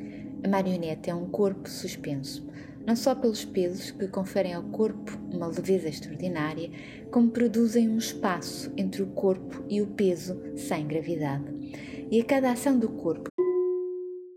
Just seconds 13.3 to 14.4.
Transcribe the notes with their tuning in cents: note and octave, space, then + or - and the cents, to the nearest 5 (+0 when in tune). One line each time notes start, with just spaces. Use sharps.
F#4 -35